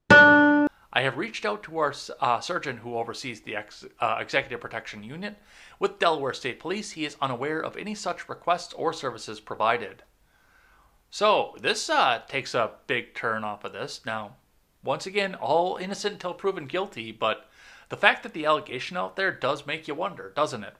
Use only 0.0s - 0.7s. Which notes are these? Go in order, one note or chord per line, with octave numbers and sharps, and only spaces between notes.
D4